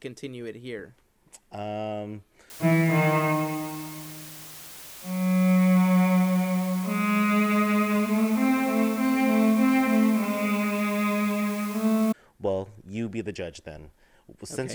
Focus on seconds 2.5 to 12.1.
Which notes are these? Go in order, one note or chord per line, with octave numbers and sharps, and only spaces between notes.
E3
D#3
F#3
G#3
A3
C4
A3
C4
A3
C4
A3
G#3
A3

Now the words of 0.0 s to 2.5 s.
continue it here? Um,